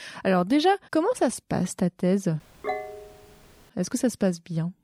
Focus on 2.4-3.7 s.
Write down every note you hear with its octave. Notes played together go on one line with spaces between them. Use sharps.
G4 G#4 D#5 F#5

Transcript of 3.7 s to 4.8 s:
Est-ce que ça se passe bien?